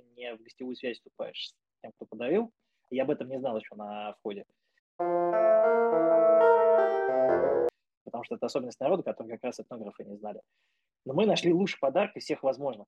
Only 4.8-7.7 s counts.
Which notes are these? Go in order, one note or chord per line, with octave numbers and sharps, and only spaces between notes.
F3
A3
A#3
E3
A3
A#4
A3
G4
C3
F2
C#2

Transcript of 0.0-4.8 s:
не в гостевую связь вступаешь с тем, кто подарил. Я об этом не знал еще на входе,